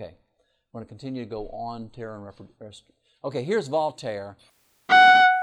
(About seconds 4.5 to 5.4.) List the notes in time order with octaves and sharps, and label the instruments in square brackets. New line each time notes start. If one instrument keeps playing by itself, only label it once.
[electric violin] F#5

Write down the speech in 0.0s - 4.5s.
I'm going to continue to go on terror and. Okay, here's Voltaire.